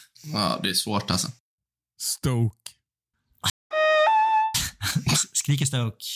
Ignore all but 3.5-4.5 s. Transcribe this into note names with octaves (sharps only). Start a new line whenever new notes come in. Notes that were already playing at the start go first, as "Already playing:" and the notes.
D#5
A5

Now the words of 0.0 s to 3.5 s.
Ja, det är svårt alltså. Stoke.